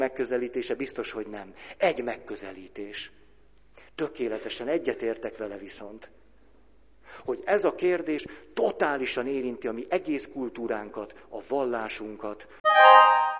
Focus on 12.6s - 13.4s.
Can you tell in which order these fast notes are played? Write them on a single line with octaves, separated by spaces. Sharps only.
D#5 G#5 G5 C5 A#5